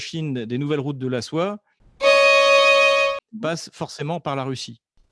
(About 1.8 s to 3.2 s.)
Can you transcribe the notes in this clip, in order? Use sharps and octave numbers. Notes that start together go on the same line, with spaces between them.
C#5 D#5